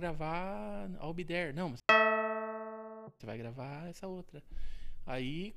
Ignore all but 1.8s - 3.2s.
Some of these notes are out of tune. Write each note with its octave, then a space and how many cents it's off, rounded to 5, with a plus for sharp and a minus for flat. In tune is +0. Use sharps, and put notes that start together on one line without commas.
A3 +5 E5 -35